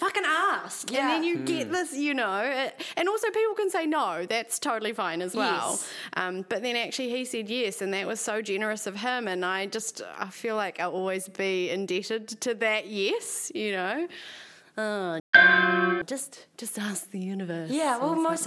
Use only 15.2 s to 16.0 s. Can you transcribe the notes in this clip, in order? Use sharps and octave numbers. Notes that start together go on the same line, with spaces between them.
F#3 F4 C#5 F5 G6